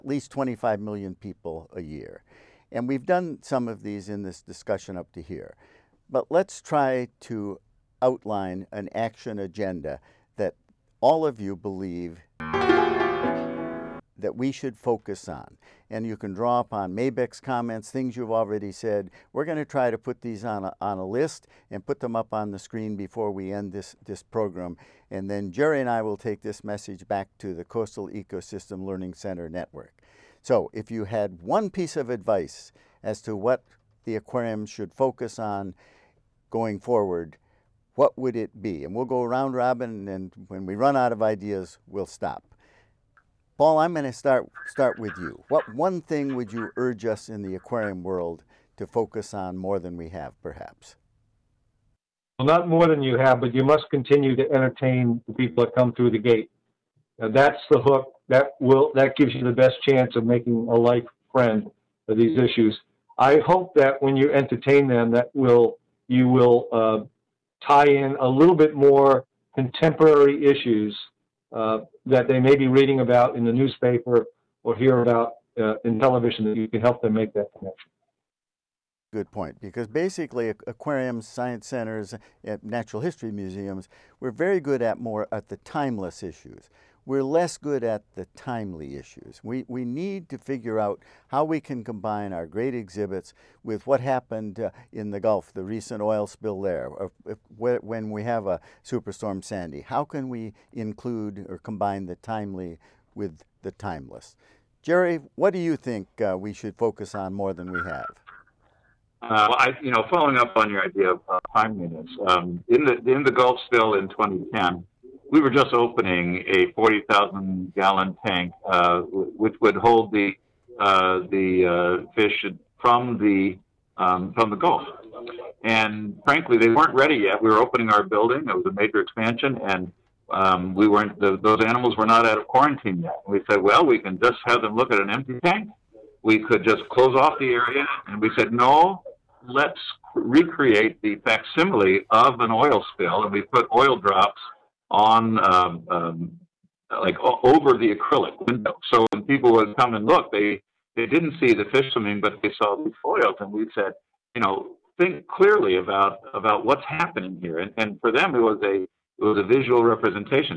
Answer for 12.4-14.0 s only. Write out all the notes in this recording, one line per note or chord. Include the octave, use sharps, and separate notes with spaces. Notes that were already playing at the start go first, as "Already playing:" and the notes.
Already playing: D#2
A#1 G4
F#4
F4 G4
F#4 G#4
A2 F#4
F4 G4
E3 B3 C#4
E3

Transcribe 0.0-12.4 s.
least 25 million people a year. And we've done some of these in this discussion up to here. But let's try to outline an action agenda that all of you believe